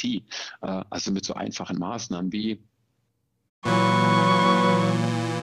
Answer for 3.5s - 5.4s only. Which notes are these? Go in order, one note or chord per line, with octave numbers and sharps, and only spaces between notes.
A#2 E3 F#3 B4 C#6